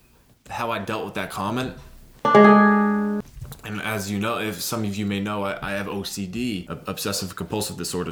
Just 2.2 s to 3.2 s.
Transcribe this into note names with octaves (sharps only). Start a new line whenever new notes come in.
D4
G#3
G#4